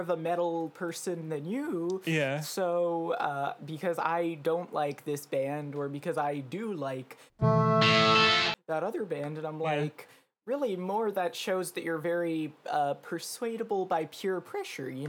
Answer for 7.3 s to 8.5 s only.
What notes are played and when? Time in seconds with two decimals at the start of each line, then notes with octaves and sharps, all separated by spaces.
7.41 B2 D#3 E3 A3 E5
7.82 A2
8.15 F3 A4